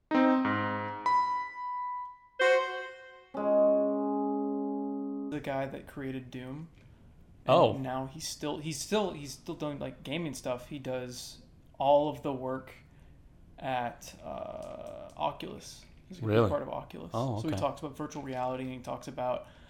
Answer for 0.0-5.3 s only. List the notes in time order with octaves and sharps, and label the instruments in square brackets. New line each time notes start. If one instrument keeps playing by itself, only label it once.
[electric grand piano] C4 D#4
G#2
B5
[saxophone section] F#4 C5
[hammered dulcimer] G#3 C#4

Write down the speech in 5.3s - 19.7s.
the guy that created Doom. Oh. now he's still he's still he's still doing like gaming stuff. He does all of the work at uh, Oculus. He's a Really? part of Oculus. Oh, So he talks about virtual reality and he talks about